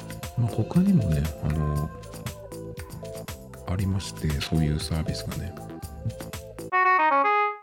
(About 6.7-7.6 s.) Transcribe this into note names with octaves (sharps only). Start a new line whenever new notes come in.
F#4
F#4
D#4
C#4
G#4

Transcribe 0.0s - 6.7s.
まあ、他にもね、あの、ありまして、そういうサービスがね。